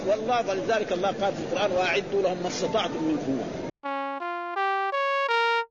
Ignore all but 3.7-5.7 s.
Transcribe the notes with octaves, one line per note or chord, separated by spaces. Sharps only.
C#4
F4
G4
C#5
A#4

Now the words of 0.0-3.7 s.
والله فلذلك الله قال في القرآن وأعدوا لهم ما استطعتم من قوة.